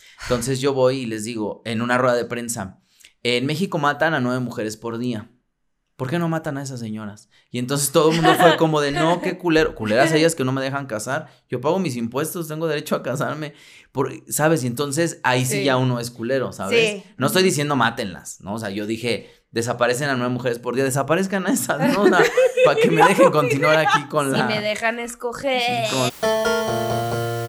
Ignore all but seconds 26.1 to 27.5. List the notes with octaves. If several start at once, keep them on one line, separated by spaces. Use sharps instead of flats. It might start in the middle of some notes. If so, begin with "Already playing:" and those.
A3 A4
A3 A#4
A#2
A#2
A#2